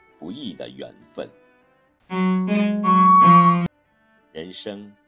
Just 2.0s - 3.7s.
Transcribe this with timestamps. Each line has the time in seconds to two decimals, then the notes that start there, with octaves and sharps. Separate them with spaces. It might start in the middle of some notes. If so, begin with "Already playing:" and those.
2.10 F#3
2.47 G#3
2.84 F#3 C#6
3.21 F3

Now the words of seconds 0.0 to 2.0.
不易的缘分。